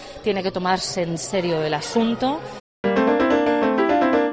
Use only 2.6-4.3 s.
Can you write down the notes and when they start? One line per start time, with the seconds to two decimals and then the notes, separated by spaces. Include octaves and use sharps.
2.84 G3 A#3
2.96 A3 C4
3.07 A#3 D4
3.20 C4 E4
3.30 A#3 D4
3.46 A#3 D4
3.62 A3 C4
3.78 E4 G4
3.89 D4 F4
4.01 C4 E4
4.13 A#3 D4